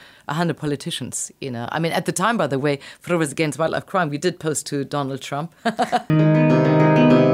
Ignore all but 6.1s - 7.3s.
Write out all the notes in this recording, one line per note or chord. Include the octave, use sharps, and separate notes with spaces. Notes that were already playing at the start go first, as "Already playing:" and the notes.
Already playing: D#3
G#3
B3
C3
D#3
G#3
B3
C3